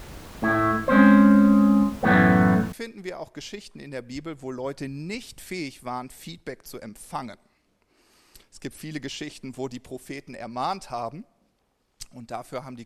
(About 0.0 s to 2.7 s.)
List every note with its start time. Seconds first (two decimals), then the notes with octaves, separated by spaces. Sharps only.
0.42 A2 A3 E4
0.88 G#3 C4 C#4 C5
2.03 F#2 A2 E3 A3 B3